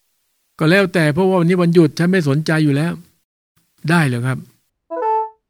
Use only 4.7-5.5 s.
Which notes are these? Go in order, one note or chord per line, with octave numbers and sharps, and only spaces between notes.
E4
B4
A4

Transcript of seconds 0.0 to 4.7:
ก็แล้วแต่เพราะว่าวันนี้วันหยุดฉันไม่สนใจอยู่แล้วได้เลยครับ